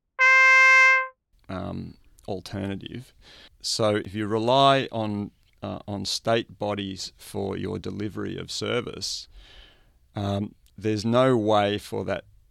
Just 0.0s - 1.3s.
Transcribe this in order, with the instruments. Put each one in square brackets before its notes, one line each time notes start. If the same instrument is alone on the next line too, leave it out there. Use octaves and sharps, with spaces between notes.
[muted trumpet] C5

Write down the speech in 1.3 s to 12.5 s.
um, alternative. So if you rely on uh, on state bodies for your delivery of service, um, there's no way for that